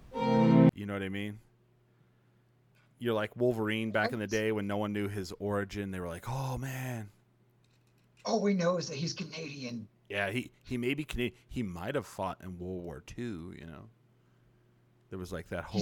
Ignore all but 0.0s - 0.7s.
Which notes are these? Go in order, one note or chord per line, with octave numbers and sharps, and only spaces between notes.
C3 E3 A3 C4 A#4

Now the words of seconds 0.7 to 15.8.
You know what I mean? You're like Wolverine back in the day when no one knew his origin. They were like, oh, man. all we know is that he's Canadian. Yeah, he, he may be Canadian. He might have fought in World War II, you know? There was like that whole.